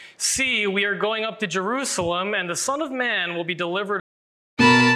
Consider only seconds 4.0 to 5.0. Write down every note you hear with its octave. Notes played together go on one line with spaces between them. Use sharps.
B2 A#4 A5 B5